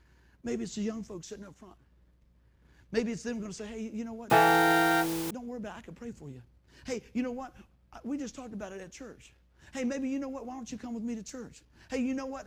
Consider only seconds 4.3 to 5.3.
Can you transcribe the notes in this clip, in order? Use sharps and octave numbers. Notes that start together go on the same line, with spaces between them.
E3 A4 F5 G5 A#5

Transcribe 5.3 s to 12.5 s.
Don't worry about it. I can pray for you. Hey, you know what? We just talked about it at church. Hey, maybe you know what? Why don't you come with me to church? Hey, you know what?